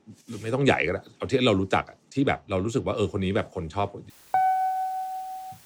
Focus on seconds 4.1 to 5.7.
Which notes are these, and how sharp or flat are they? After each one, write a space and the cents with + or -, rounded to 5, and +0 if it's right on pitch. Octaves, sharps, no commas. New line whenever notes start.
F#5 +30